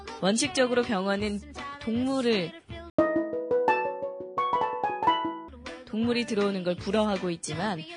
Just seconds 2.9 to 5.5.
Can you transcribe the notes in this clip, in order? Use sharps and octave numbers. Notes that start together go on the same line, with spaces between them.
E4 D#5
E4
B4
B4
F#4 A5
C#5
C#5
F#4
B4 C#6
B4 B5
A5
B4
G#5
F#4
A5
E4 B5
E4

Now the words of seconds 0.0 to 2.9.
원칙적으로 병원은 동물을